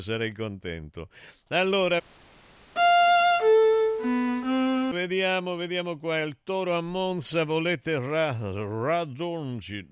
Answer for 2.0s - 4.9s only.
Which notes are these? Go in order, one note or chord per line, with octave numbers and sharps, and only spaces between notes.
F5
A4
B3
C4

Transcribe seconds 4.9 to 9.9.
vediamo, vediamo qua. Il toro a Monza, volete Ra- Radonci,